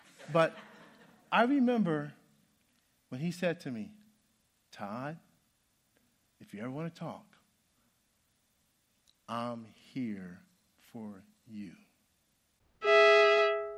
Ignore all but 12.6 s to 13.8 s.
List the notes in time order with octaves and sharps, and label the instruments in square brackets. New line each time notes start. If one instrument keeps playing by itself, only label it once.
[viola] G#4 E5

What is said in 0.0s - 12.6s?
But I remember when he said to me, Todd, if you ever want to talk, I'm here for you.